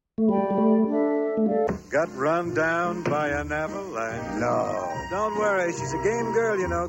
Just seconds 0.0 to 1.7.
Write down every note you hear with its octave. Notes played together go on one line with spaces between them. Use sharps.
A3
G3 G4 D5 G5 B5
G3
A3
D4 A4 E5
A3
G3 A4 D5 F5